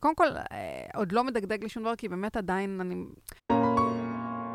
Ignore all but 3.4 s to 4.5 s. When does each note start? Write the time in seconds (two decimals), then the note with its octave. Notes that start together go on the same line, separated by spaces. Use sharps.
3.49 A#2 A#3 C#4 A#5
3.63 B5
3.77 C#6